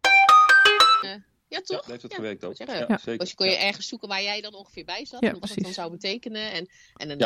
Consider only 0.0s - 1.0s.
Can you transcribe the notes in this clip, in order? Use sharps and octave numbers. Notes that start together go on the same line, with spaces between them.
G5
D#6
G6
G#4
E6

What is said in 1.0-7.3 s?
eh, ja, Ja, toch? daar heeft het Ja, gewerkt ook. zeggen. Ja, zeker. Dus je kon je Ja. ergens zoeken waar jij dan ongeveer bij zat. Ja, en wat het dan zou betekenen. En, en dan Ja.